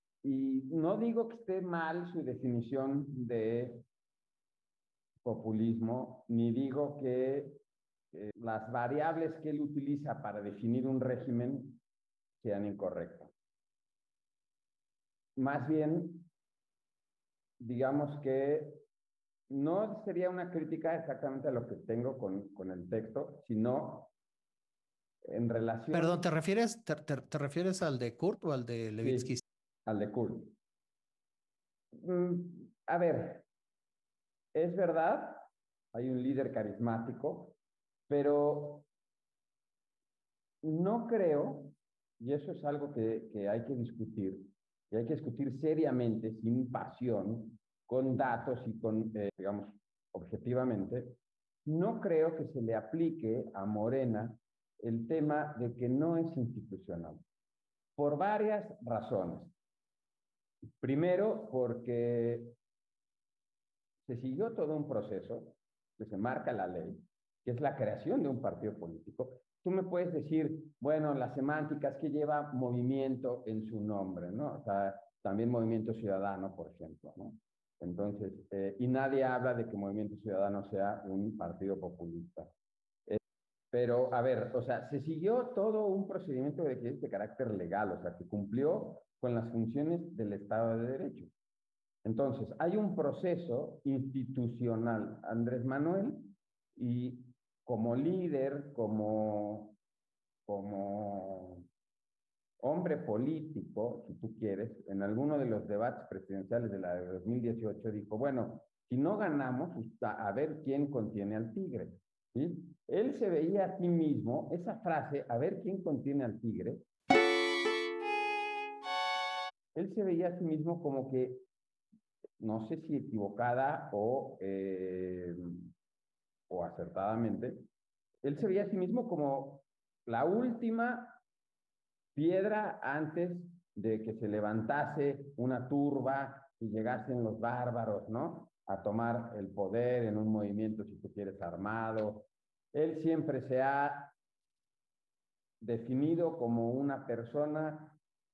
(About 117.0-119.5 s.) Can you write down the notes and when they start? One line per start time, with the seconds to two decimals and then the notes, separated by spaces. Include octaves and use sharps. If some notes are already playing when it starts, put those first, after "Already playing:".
117.10 C#4 F4 A4 F#5 B5 C#6 D6
117.65 A4
118.01 G#4
118.84 C#5 F#5 A5